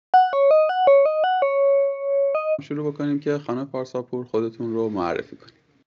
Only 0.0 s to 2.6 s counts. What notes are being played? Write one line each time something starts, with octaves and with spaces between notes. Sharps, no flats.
F#5
C#5
D#5
F#5
C#5
D#5
F#5
C#5
D#5